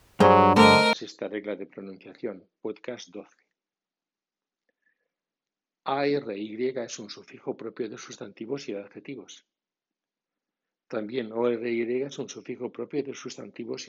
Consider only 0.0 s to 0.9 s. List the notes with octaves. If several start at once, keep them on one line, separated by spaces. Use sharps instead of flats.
G2 F#3 G#4 C5
D3 A3 C4 A#4 D#5